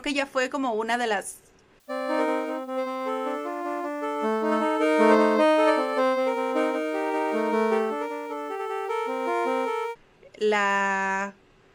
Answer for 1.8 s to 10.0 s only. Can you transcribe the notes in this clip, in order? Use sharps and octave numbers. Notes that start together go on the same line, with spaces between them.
C4 D5
D#4
A#4
C4
C4
C4
C5
C4
A4
D4
F4
D4
D4
A4
A3
D#4
A4
D#4
D#4 A#4
A3
C5
D#4
D#4 D#5
A4
D5
C4
C4 C5
C4
A#4
C4
D#4 A#4
D#4
G4
D#4
A3
A3
G4 A4
D4
A#4
D4
D4 A4
G4
A4
G4
A4 A#4
C4
F4
C4
A4